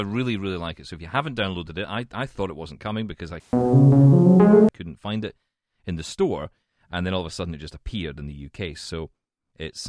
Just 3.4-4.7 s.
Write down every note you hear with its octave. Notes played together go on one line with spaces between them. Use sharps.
B2
C#3
C#3
F3
F#3
G#3
A3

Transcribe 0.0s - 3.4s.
really really like it. So if you haven't downloaded it, I I thought it wasn't coming because I